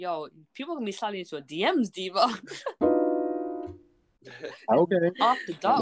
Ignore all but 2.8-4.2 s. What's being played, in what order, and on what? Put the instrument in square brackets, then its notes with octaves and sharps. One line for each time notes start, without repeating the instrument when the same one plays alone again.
[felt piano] D4 D#4 F4 F#4 B4 D#5